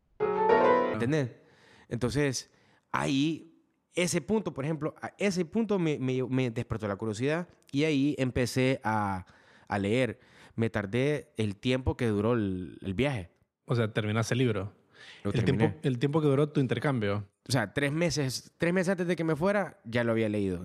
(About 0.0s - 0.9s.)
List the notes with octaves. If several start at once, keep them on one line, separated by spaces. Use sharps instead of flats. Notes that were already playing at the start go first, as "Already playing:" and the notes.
F#3 G#4
A4
B3 E4 A4 A#4 C#5
C5
B4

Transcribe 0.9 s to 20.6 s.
¿Entendés? Entonces, ahí, ese punto, por ejemplo, ese punto me, me, despertó la curiosidad y ahí empecé a, a, leer. Me tardé el tiempo que duró el, el viaje. O sea, terminaste el libro. El tiempo, el tiempo, que duró tu intercambio. O sea, tres meses, tres meses antes de que me fuera, ya lo había leído,